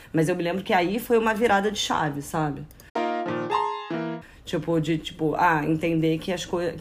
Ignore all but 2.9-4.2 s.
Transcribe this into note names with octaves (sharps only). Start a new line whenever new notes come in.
A#3 D#4 F4 A#4
A#2 D#3 F3
G#4 A5 A#5 C6
E3 A#3